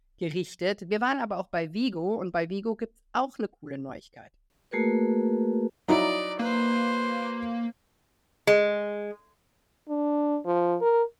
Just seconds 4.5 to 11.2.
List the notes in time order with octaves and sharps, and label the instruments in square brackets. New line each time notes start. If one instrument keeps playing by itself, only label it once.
[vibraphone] A3 A#3 F#4 G#4 A#4 B4
[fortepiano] F#3 D#4 E4 [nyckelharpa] D5 D#5
[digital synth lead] A#3 [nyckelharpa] B4 C5
[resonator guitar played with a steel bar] G#3
[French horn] D4
F3
A#4